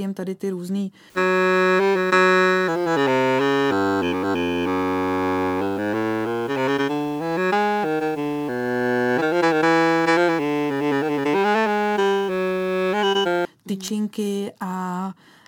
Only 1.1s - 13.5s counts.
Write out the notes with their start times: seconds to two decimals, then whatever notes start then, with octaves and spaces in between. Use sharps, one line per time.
1.16 F#3
1.80 G3
1.96 F#3
2.12 F#3
2.68 E3
2.76 F3
2.86 E3
2.97 C#3
3.07 C3
3.40 C#3
3.71 G2
4.02 F2
4.13 F#2
4.24 G2
4.35 F2
4.66 F#2
5.62 G2
5.78 G#2
5.94 A2
6.26 A#2
6.48 C#3
6.57 C3
6.68 C#3
6.78 C#3
6.89 D3
7.21 E3
7.37 F#3
7.52 G#3
7.84 D#3
8.01 D#3
8.16 D3
8.48 B2
9.18 E3
9.22 D#3
9.32 F3
9.42 E3
9.52 D#3
9.62 E3
10.06 E3
10.17 F3
10.29 E3
10.39 D3
10.71 C#3
10.81 D3
10.92 C#3
11.02 D#3
11.09 D3
11.18 C#3
11.25 D3
11.34 G3
11.44 G#3
11.55 A3
11.66 G#3
11.98 G3
12.29 F#3
12.94 G#3
13.03 G3
13.15 G3
13.26 F3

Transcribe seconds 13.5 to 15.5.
tyčinky a